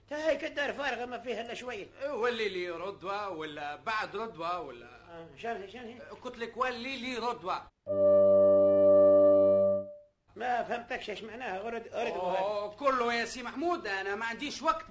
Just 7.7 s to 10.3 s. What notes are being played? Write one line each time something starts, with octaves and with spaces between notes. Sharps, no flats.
G2 D5